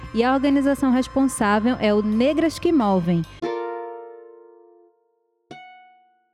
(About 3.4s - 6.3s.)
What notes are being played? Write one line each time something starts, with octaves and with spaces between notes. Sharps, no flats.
F4 A4 A#4 D5
F#5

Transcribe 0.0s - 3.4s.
E a organização responsável é o Negras que Movem.